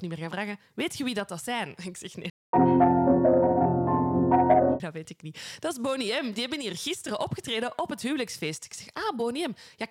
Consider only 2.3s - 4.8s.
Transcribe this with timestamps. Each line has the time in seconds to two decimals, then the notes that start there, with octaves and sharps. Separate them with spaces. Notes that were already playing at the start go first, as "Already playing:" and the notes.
2.53 F2 C3 F3 F#5 A#5
2.80 F5 A5
3.07 F2 C3 F3 C#5 F5
3.24 C5 D#5
3.42 F#5 A#5
3.56 F#5
3.60 F2 C3 F3 F5 A5
3.87 A5 C6
4.14 F2 C3 F3
4.31 F#5 A#5
4.49 D#5 F#5
4.61 C#5